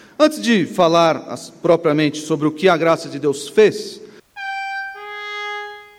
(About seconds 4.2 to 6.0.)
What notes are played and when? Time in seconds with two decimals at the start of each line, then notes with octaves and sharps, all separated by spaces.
4.38 G5
4.97 G#4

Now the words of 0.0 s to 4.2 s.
Antes de falar propriamente sobre o que a graça de Deus fez,